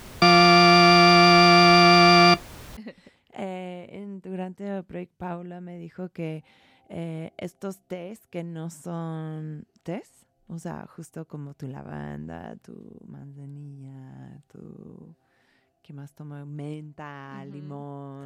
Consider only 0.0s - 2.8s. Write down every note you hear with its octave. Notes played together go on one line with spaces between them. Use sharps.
F3 D6